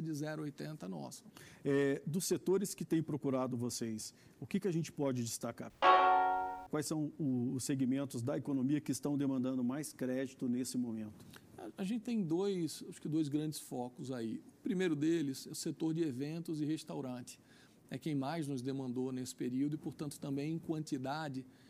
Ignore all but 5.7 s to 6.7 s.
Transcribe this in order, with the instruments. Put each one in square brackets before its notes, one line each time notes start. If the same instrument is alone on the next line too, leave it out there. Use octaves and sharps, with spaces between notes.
[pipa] C#4 F#4 A4 A#4